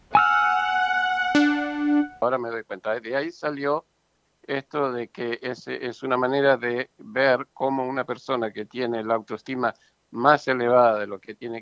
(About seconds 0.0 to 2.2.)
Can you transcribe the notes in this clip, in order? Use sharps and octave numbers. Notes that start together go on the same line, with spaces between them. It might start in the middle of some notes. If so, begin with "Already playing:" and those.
F#5 G#5 E6 F6
D4